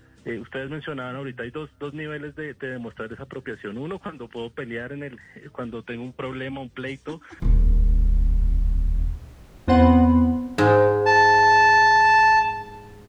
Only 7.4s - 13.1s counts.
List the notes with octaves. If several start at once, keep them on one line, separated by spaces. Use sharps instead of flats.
D#1 C#2
E2 B3 C4 C5 F#5
G#2
A5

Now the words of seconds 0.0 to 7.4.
Eh, ustedes mencionaban ahorita hay dos, dos niveles de, demostrar esa apropiación. Uno cuando puedo pelear en el, cuando tengo un problema, un pleito